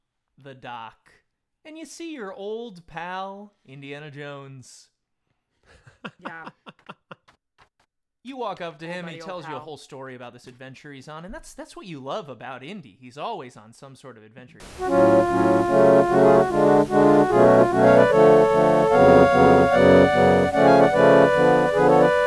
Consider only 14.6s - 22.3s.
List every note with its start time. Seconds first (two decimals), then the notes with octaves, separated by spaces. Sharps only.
14.80 F#4
14.87 A2 F#3 C#4 F4
15.28 A2 F#3 C#4
15.68 C#3 F#3 A3 C#4
16.08 C#3 F#3 A3 C#4 F#4
16.21 F4 G#4
16.35 F#4
16.49 D3 G#3 D4 F4
16.63 F#4
16.89 D3 G#3 D4 F#4
17.03 F4
17.17 F#4
17.29 B2 F#3 A3 C#4 F4 G#4
17.43 F#4
17.57 F4
17.70 B2 F#3 A3 C#4 F#4
17.83 C#5 F5
17.96 B4 D5
18.10 D3 F3 A3 A4 C#5
18.50 D3 F3 A3
18.90 F2 C#3 F#3 B3 C#5 F5
19.31 F2 C#3 F#3 B3
19.71 F#2 C#3 F#3 B3 D5 F#5
20.12 F#2 C#3 F#3 B3
20.53 C#3 F3 A3 C#4 D5 F#5
20.65 F5 G#5
20.80 D5 F#5
20.93 C#3 F3 A3 C#4 B4 D5
21.32 D3 F3 B3
21.73 D3 F3 B3 G#4 B4
21.87 A4 C#5
21.99 B4 D5